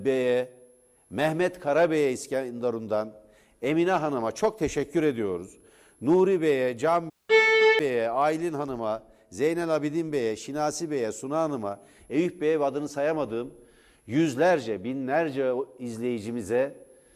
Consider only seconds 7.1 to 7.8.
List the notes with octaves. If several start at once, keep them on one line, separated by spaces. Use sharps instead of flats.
A4